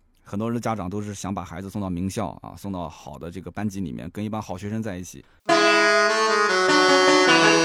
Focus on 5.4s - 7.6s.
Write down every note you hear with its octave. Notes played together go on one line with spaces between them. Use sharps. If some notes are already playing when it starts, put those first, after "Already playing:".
G#3 E4
A3
G#3
F#3
F#3 D4
C#4
D4
E3 B3
G#3